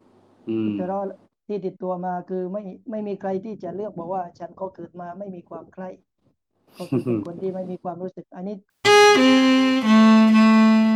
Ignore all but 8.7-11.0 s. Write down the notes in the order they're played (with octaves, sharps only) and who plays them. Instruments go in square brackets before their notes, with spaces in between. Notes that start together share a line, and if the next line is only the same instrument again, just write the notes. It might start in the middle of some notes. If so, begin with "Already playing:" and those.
[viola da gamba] G#4
C4
A3
A3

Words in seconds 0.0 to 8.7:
ฟิตรอที่ติดตัวมาคือไม่ไม่มีใครที่จะเลือกบอกว่า ฉันก็เกิดมาไม่มีความใคร่ก็คือเป็นคนที่ไม่มีความรู้สึก อันนี้